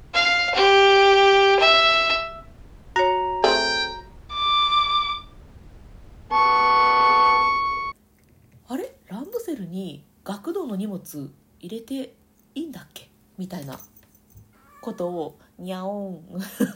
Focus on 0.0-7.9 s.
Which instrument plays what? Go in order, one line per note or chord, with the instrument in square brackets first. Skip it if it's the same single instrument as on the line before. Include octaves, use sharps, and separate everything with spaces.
[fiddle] F5
G4
E5
[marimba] F#4 C#5 [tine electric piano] A#5
[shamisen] A3 C4 G#4 [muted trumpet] G5
[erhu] D6
[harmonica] B3 A5 [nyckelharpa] C#6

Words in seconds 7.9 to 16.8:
あれ？ランドセルに学童の荷物入れていいんだっけ？みたいなことをにゃおん